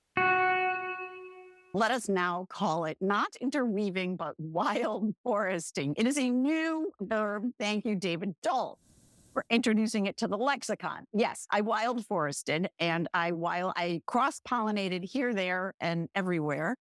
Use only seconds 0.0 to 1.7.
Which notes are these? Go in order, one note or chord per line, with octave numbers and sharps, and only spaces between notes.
F#4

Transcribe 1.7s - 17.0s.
Let us now call it not interweaving, but wild foresting. It is a new verb. Thank you, David Dault, for introducing it to the lexicon. Yes, I wild forested and I wild I cross pollinated here, there, and everywhere.